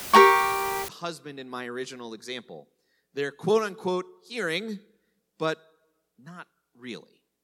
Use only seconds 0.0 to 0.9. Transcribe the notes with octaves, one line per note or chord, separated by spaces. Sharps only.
G4 A#4 G5 C#6